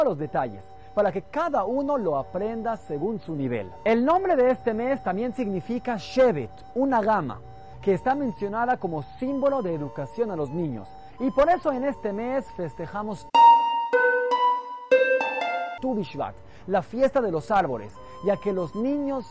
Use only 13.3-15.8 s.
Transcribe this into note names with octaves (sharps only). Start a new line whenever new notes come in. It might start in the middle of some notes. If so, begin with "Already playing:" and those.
A#5
B4
B5
C5
A5
F5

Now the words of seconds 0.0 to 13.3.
los detalles, para que cada uno lo aprenda según su nivel. El nombre de este mes también significa Shevet, una gama, que está mencionada como símbolo de educación a los niños. Y por eso en este mes festejamos